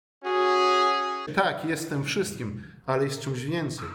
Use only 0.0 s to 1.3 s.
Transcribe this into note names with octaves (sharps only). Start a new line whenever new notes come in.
C#4 F#4 G#4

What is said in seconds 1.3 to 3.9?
Tak, jestem wszystkim, ale jest czymś więcej.